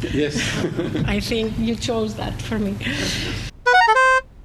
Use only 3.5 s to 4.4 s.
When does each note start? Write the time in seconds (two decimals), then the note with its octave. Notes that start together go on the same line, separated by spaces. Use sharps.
3.66 B4
3.74 F#5
3.81 A#5
3.88 A4
3.95 C5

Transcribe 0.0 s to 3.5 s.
Yes. I think you chose that for me.